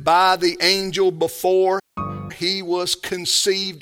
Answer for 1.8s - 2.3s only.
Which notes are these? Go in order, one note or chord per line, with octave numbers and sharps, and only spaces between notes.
G1 G2 D3 F3 C#6 D#6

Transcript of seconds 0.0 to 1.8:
by the angel before